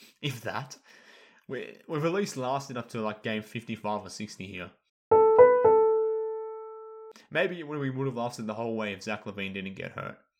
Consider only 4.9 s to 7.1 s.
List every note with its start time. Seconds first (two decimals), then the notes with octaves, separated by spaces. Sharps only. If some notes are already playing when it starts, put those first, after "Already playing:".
5.11 A4
5.38 B4
5.64 A4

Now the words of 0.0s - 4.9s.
If that. We, we've at least lasted up to like game 55 or 60 here.